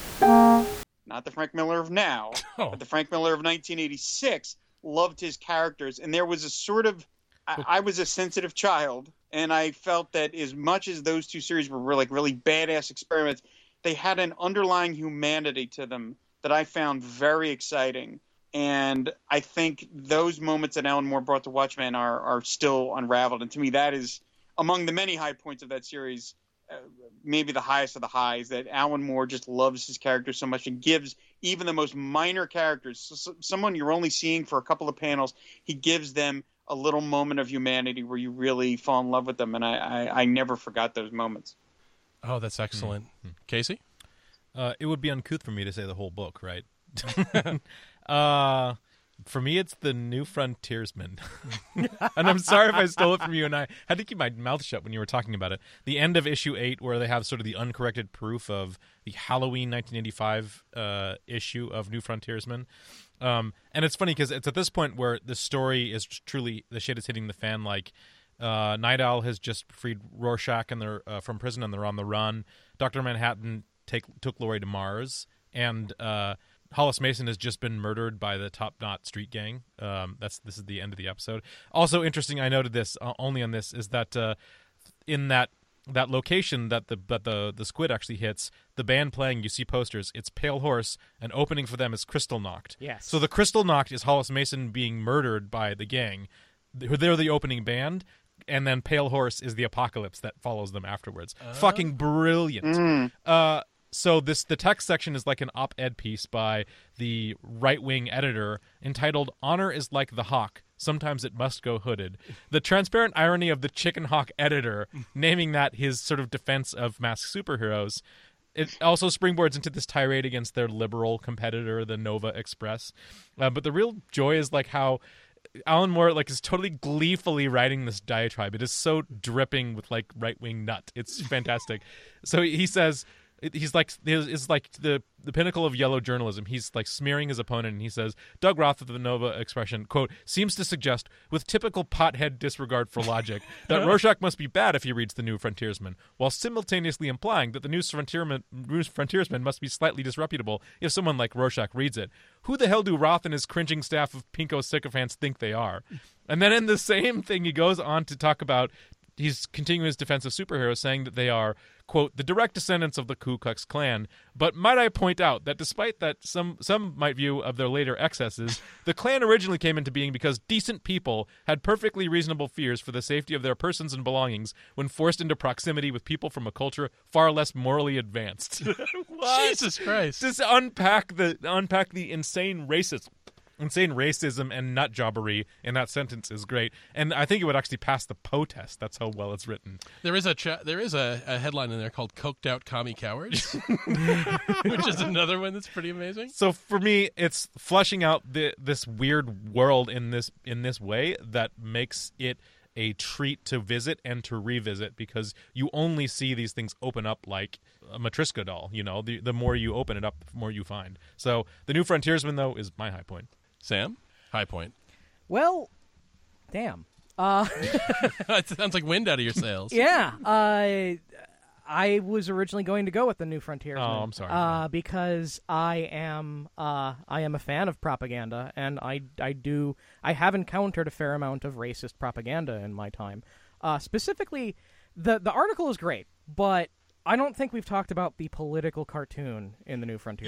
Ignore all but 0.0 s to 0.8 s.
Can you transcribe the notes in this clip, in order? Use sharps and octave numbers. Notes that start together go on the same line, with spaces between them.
A#3 G#4 G5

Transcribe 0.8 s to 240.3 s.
not the Frank Miller of now, oh. but the Frank Miller of 1986 loved his characters. And there was a sort of, I, I, was a sensitive child, and I felt that as much as those two series were like really badass experiments, they had an underlying humanity to them that I found very exciting and I think those moments that Alan Moore brought to Watchmen are are still unraveled. And to me, that is among the many high points of that series, maybe the highest of the highs. That Alan Moore just loves his characters so much and gives even the most minor characters, so, someone you're only seeing for a couple of panels, he gives them a little moment of humanity where you really fall in love with them. And I I, I never forgot those moments. Oh, that's excellent, mm-hmm. Casey. Uh, it would be uncouth for me to say the whole book, right? Uh, for me, it's the New Frontiersman, and I'm sorry if I stole it from you. And I had to keep my mouth shut when you were talking about it. The end of issue eight, where they have sort of the uncorrected proof of the Halloween 1985 uh, issue of New Frontiersman. Um, and it's funny because it's at this point where the story is truly the shit is hitting the fan. Like uh, Nite Owl has just freed Rorschach and they're uh, from prison and they're on the run. Doctor Manhattan take took Laurie to Mars, and uh, Hollis Mason has just been murdered by the Top Knot Street Gang. Um, that's this is the end of the episode. Also interesting, I noted this uh, only on this is that uh, in that that location that the that the the squid actually hits, the band playing, you see posters. It's Pale Horse, and opening for them is Krystalnacht Yes. So the Krystalnacht is Hollis Mason being murdered by the gang. They're the opening band, and then Pale Horse is the apocalypse that follows them afterwards. Uh. Fucking brilliant. Mm. Uh, so this the text section is like an op-ed piece by the right-wing editor entitled "Honor is like the hawk." Sometimes it must go hooded. The transparent irony of the chicken hawk editor naming that his sort of defense of masked superheroes. It also springboards into this tirade against their liberal competitor, the Nova Express. Uh, but the real joy is like how Alan Moore like is totally gleefully writing this diatribe. It is so dripping with like right wing nut. It's fantastic. so he says he's like is like the the pinnacle of yellow journalism. He's like smearing his opponent, and he says Doug Roth of the Nova expression quote seems to suggest with typical pothead disregard for logic that Rorschach must be bad if he reads the New Frontiersman, while simultaneously implying that the New Frontiersman, New Frontiersman must be slightly disreputable if someone like Rorschach reads it. Who the hell do Roth and his cringing staff of pinko sycophants think they are? And then in the same thing, he goes on to talk about he's continuing his defense of superheroes, saying that they are, quote, the direct descendants of the Ku Klux Klan. But might I point out that despite that some some might view of their later excesses, the Klan originally came into being because decent people had perfectly reasonable fears for the safety of their persons and belongings when forced into proximity with people from a culture far less morally advanced. Jesus Christ! Just unpack the unpack the insane insane racism and nut jobbery in that sentence is great, and I think it would actually pass the Poe test. That's how well it's written. There is a cha- there is a, a, headline in there called "Coked Out Commie Cowards," which is another one that's pretty amazing. So for me, it's flushing out the, this weird world in this in this way that makes it a treat to visit and to revisit because you only see these things open up like a Matryoshka doll. You know, the the more you open it up, the more you find. So the New Frontiersman, though, is my high point. Sam, high point. Well, damn. Uh, it sounds like wind out of your sails. yeah. Uh, I was originally going to go with the New Frontiersman. Oh, I'm sorry. Uh, because I am uh, I am a fan of propaganda, and I I do I have encountered a fair amount of racist propaganda in my time. Uh, specifically, the the article is great, but I don't think we've talked about the political cartoon in the New Frontier.